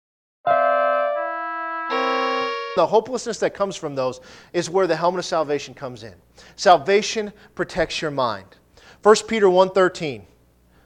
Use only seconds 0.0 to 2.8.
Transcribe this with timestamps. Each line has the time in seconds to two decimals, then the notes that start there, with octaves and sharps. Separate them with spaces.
0.47 C4 D5 E5 F5
1.17 E4
1.90 C4 A#4 C#5